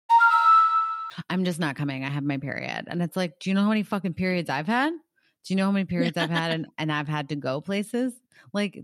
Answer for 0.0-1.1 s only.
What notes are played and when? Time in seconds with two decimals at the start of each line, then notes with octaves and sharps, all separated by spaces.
0.09 A#5
0.19 F6
0.29 E6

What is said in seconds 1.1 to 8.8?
I'm just not coming. I have my period. And it's like, do you know how many fucking periods I've had? Do you know how many periods I've had and, and I've had to go places? Like,